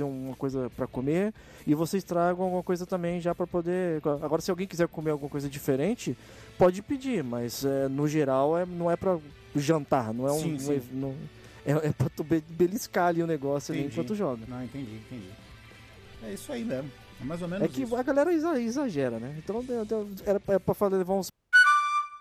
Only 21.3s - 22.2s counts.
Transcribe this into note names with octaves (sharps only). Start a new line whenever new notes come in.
F#6
D6